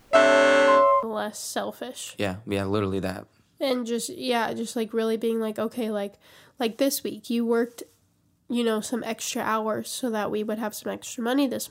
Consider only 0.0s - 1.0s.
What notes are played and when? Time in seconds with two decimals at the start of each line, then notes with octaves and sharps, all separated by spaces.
0.13 C3 A3 D4 C#5 E5
0.67 C6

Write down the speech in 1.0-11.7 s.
less selfish. Yeah, yeah, literally that. and just yeah just like really being like okay like like this week you worked you know some extra hours so that we would have some extra money this